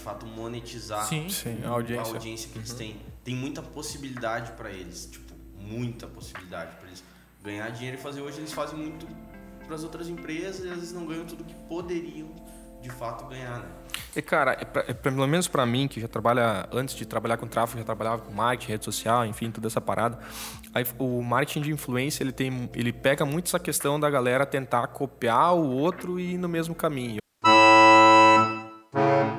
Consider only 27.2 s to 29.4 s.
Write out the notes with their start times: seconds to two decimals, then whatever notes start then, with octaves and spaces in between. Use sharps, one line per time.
27.44 A2 B5 E6
28.95 A2 C#3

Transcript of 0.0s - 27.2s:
fato monetizar sim. Sim, a a audiência. audiência que eles têm. Tem muita possibilidade para eles, tipo, muita possibilidade para eles ganhar dinheiro e fazer. Hoje eles fazem muito para as outras empresas e às vezes não ganham tudo que poderiam de fato ganhar, né? E, cara, é pra- é pelo menos pra mim, que já trabalha, antes de trabalhar com tráfego, já trabalhava com marketing, rede social, enfim, toda essa parada. Aí, o marketing de influência, ele, tem, ele pega muito essa questão da galera tentar copiar o outro e ir no mesmo caminho.